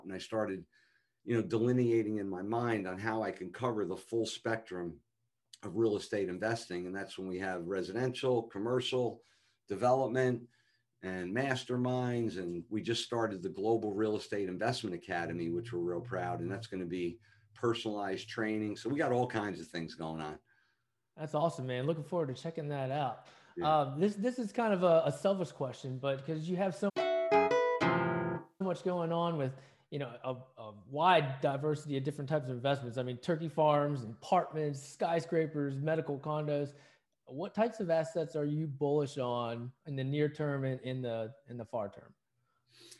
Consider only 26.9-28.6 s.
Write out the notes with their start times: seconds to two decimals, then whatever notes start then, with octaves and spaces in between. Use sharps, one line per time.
26.96 F#4 E5 F#5
27.31 F#2 G#4
27.51 B4
27.81 F#2 A2 C3 E3 F3